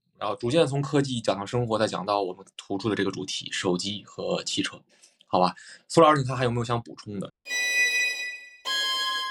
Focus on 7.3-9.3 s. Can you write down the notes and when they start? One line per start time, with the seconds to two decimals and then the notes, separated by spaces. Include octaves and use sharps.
7.47 B6 D#7
8.66 C6 G#6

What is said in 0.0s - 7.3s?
然后逐渐从科技讲到生活，再讲到我们突出的这个主题——手机和汽车，好吧？苏老师，你看还有没有想补充的？